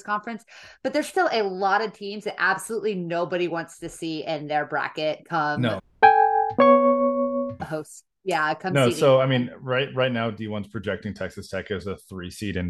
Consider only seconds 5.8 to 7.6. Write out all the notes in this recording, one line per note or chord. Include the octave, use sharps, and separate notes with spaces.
A4 G5 G#5
B3 C#5 C#6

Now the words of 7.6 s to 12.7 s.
host. Yeah, come no. So I mean, right right now, D1's projecting Texas Tech as a three seed in